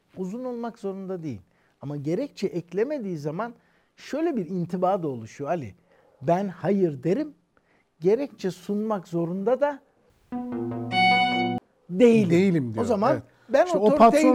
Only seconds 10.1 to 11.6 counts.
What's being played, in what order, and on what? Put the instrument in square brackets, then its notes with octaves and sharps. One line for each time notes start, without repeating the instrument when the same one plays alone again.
[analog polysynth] B3
A#2
A#2
[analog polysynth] F#3 [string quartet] F#5
[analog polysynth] B3
A#2